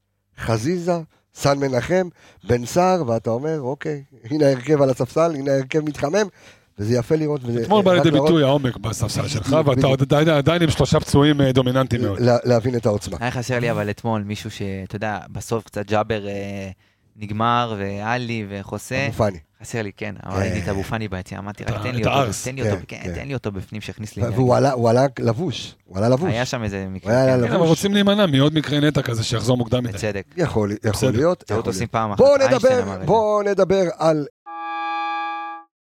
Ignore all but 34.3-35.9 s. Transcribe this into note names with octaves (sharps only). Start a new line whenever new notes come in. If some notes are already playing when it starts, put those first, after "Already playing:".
E4 G#5 D6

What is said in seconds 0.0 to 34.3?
חזיזה, סן מנחם, בן סער, ואתה אומר, אוקיי, הנה ההרכב על הספסל, הנה ההרכב מתחמם, וזה יפה לראות. אתמול בא לידי ביטוי העומק בספסל שלך, ואתה עדיין- עם שלושה פצועים אה, דומיננטיים מאוד. לה- להבין את העוצמה. היה חסר לי אבל אתמול מישהו שאתה יודע, בסוף קצת ג'אבר אה, נגמר, ועלי וחוסה. אבו פאני. חסר לי, כן, אבל ראיתי את אבו פאני ביציאה, אמרתי רק תן לי אותו, הארס. תן לי כן, אותו, כן, כן. תן לי אותו בפנים שיכניס לי. והוא עלה, לבוש, הוא עלה לבוש. היה שם איזה מקרה, כן, אבל רוצים להימנע מעוד מקרה נטע כזה שיחזור מוקדם מדי. בצדק. יכול. להיות. טעות יכול עושים להיות. פעם אחת. בואו נדבר, על...